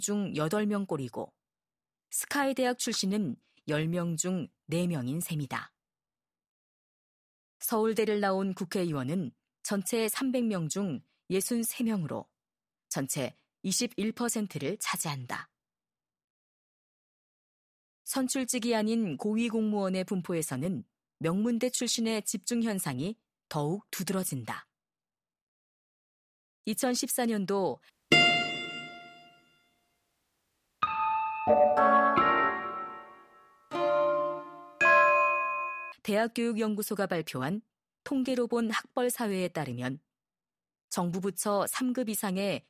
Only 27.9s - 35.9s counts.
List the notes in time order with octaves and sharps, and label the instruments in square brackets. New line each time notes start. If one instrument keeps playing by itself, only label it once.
[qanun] F5
[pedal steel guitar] A5 D#6
[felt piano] D5 F#5
[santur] A3 C#4
[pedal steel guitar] F4 G4 A#4 [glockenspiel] E6 A#6
[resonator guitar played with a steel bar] D#3 D4 F4
[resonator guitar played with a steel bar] F4 D5 E5 [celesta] C6 G#6 [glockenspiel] D#7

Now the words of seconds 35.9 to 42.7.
대학교육연구소가 발표한 통계로 본 학벌 사회에 따르면 정부 부처 3급 이상의